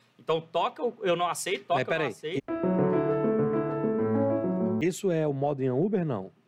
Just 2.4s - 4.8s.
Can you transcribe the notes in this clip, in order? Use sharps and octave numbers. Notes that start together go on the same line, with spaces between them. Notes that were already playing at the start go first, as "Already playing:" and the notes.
E4
F#3
D3
E4
A4
A3
D3
E4
A4
A3
A2
C#4
E4
F#3
A2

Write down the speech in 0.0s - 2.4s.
Então, toca, eu não aceito, toca, Mas, peraí, eu não aceito.